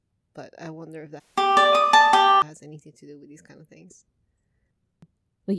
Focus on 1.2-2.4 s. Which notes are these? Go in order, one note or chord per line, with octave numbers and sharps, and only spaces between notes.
G4
D5
D#6
A5
G4